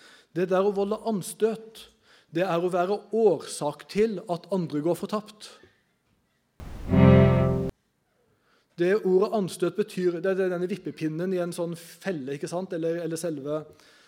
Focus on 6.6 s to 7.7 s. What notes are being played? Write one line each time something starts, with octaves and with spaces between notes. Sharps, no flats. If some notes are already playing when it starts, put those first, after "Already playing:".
F2 C3 G3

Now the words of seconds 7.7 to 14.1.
Det ordet anstøt betyr Det er denne vippepinnen i en sånn felle, ikke sant? Eller, eller selve,